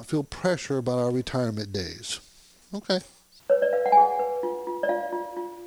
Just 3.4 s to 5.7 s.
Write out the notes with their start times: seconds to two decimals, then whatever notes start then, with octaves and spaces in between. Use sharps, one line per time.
3.50 B4 C#5
3.62 D5
3.73 B4 F5
3.86 F#5
3.92 G#5
3.97 G#4 F#5
4.19 B4
4.43 F4
4.67 F4
4.83 D5
4.89 F4 F5
5.13 F4
5.37 F4